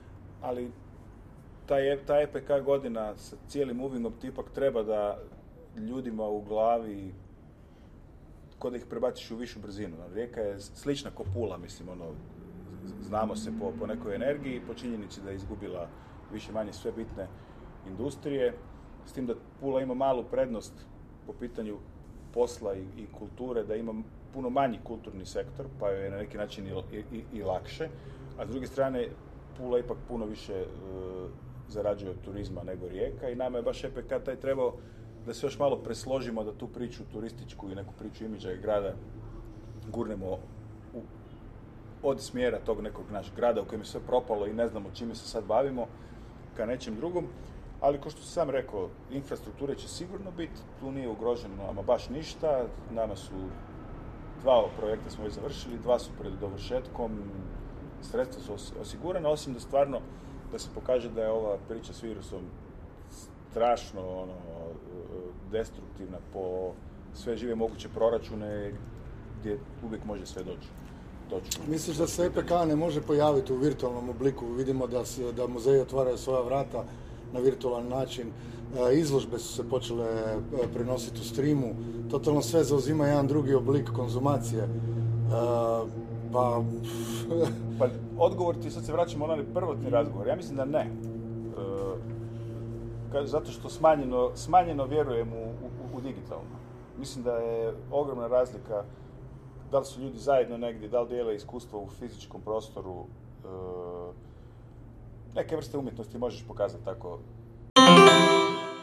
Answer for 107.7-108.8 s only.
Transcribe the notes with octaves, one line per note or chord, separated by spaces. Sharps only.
C4
F3
G4
E4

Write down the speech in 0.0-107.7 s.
ali ta, je, ta EPK godina sa cijelim movingom ti ipak treba da ljudima u glavi ko da ih prebaciš u višu brzinu. Rijeka je slična ko Pula, mislim, ono, znamo se po, po nekoj energiji, po činjenici da je izgubila više manje sve bitne industrije, s tim da Pula ima malu prednost po pitanju posla i, i kulture, da ima puno manji kulturni sektor, pa je na neki način i, i, i lakše, a s druge strane Pula ipak puno više e, zarađuje od turizma nego Rijeka i nama je baš EPK taj trebao da se još malo presložimo da tu priču turističku i neku priču imidža i grada gurnemo u, od smjera tog nekog našeg grada u kojem je sve propalo i ne znamo čime se sad bavimo ka nečem drugom. Ali kao što sam rekao, infrastrukture će sigurno biti, tu nije ugroženo ama baš ništa. Nama su dva projekta smo već završili, dva su pred dovršetkom, sredstva su os- osigurana, osim da stvarno da se pokaže da je ova priča s virusom strašno ono, destruktivna po sve žive moguće proračune gdje uvijek može sve doći. doći. Misliš da se EPK ne može pojaviti u virtualnom obliku? Vidimo da, se, da muzeji otvaraju svoja vrata na virtualan način. E, Izložbe su se počele e, prenositi u streamu. Totalno sve zauzima jedan drugi oblik konzumacije. Pa, Pa odgovor ti, sad se vraćamo na prvotni razgovor, ja mislim da ne. E, zato što smanjeno, smanjeno vjerujem u, u, u digitalno. Mislim da je ogromna razlika da li su ljudi zajedno negdje, da li dijele iskustvo u fizičkom prostoru. E, neke vrste umjetnosti možeš pokazati tako